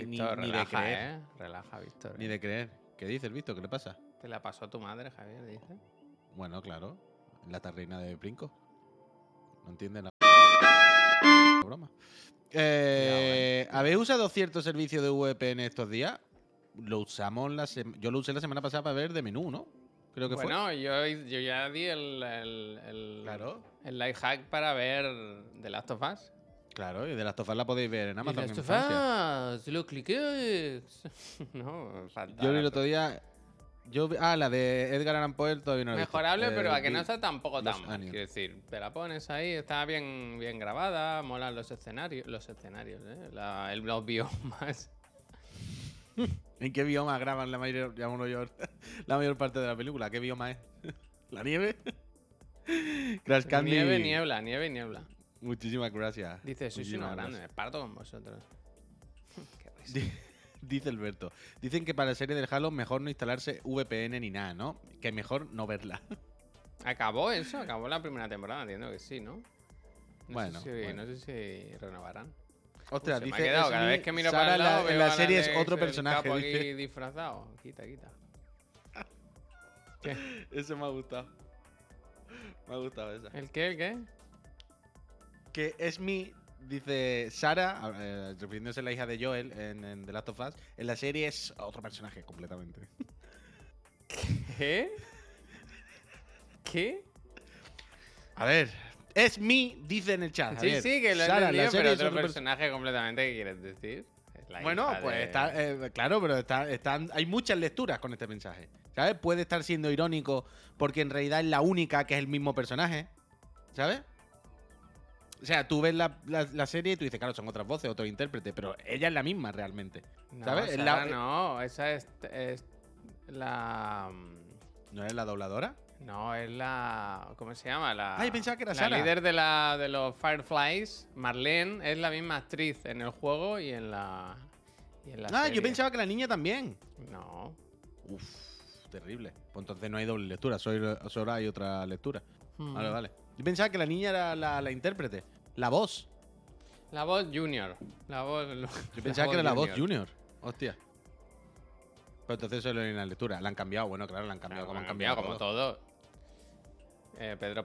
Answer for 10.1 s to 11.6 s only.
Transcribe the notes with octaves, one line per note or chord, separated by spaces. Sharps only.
D#5 D6
E5 G#5
D4 C6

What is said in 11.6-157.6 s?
broma. Eh, ¿Habéis usado cierto servicio de VPN estos días? Lo usamos la Yo lo usé la semana pasada para ver de menú, ¿no? Creo que fue. Bueno, yo, yo ya di el, el, el, Claro. el life hack para ver The Last of Us. Claro, y de las tofas la podéis ver en Amazon. las en tofas, lo cliqué. no, falta. Yo vi el otro día. Yo ah, la de Edgar Allan Poe todavía no la he visto. Mejorable, Eh, pero a que no está tampoco tan mal. Quiero decir, te la pones ahí, está bien, bien grabada, molan los escenarios, los escenarios, ¿eh? La- el, los biomas. ¿En qué bioma graban la mayor, mayor, la mayor parte de la película? ¿Qué bioma es? ¿La nieve? Crash Candy. Nieve, niebla, nieve niebla. Muchísimas gracias. Dice, sois Muchísimas uno grande, gracias. me parto con vosotros. Qué Dice Alberto. Dicen que para la serie del Halo mejor no instalarse VPN ni nada, ¿no? Que mejor no verla. ¿Acabó eso? Acabó la primera temporada, entiendo que sí, ¿no? No Bueno, sé si, bueno. no sé si renovarán. Ostras, Se me ha dice. quedado, cada vez que miro Sara para el lado, la, en la serie es otro el personaje. aquí Dice. disfrazado. Quita, quita. ¿Qué? Ese me ha gustado. Me ha gustado esa. ¿El qué? ¿El qué? Que Esmi, dice Sara, eh, refiriéndose a la hija de Joel en, en The Last of Us, en la serie es otro personaje completamente. ¿Qué? ¿Qué? A ver, Esmi dice en el chat. Sí, sí, que lo he Sara, la serie pero es otro otro perso- personaje completamente que quieres decir. Es la Bueno, hija pues de- está, eh, claro, pero está, están, hay muchas lecturas con este mensaje. ¿Sabes? Puede estar siendo irónico porque en realidad es la única que es el mismo personaje. ¿Sabes? O sea, tú ves la, la- la serie y tú dices, claro, son otras voces, otro intérprete, pero ella es la misma realmente. No, ¿Sabes? Es Sara la- no, esa es, es la... ¿No es la dobladora? No, es la... ¿Cómo se llama? La, Ah, yo pensaba que era la Sara. líder de, la, de los Fireflies, Marlene, es la misma actriz en el juego y en la... y en la Ah, serie. yo pensaba que la niña también. No. Uf, terrible. Pues entonces no hay doble lectura, solo, solo hay otra lectura. Hmm. Vale, vale. Yo pensaba que la niña era la, la intérprete, la voz. La voz Junior. La voz... Yo pensaba que era la voz Junior. Hostia. Pero entonces solo hay una lectura. La han cambiado, bueno, claro, la han cambiado Claro, como han cambiado, como todo. todo. Eh, Pedro